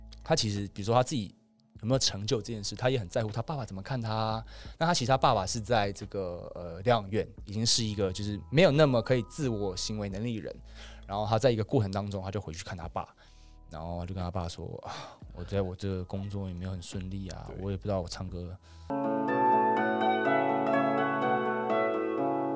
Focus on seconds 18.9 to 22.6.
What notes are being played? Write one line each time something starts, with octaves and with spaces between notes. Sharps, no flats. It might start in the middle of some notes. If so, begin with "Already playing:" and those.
Already playing: C#3 A3
A2
B2 A5
A3
A2 F#5
A3 F#5
C#3 E5
A3
E5
C#3 C#5
A3 F#5
B2 F#5
A3
A2 E5
A2
C#3